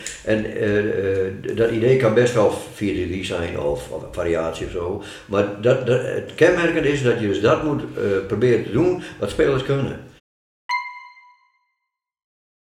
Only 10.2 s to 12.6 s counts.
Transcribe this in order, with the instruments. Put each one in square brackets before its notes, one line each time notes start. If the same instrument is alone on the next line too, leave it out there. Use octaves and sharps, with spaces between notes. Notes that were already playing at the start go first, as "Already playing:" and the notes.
[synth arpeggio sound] B5 C6 C7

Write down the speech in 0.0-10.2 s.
En eh, eh, dat idee kan best wel 4-3 zijn of, of variatie of zo. Maar dat, dat, het kenmerkend is dat je dus dat moet eh, proberen te doen wat spelers kunnen.